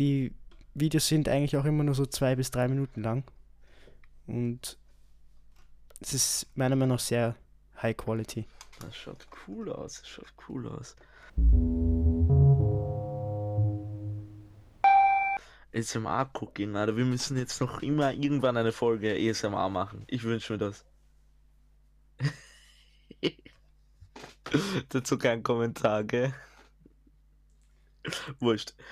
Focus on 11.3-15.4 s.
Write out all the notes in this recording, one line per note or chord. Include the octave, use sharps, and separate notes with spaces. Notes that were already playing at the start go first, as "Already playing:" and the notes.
A1
E2
E2
C#3
G#2
G5